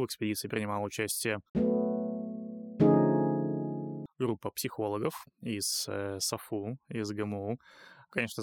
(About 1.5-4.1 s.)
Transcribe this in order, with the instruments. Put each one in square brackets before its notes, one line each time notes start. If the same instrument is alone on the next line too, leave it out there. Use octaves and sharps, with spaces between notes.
[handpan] F#3 A3 B3
D3 F3 A3 C#4 D#4 G#4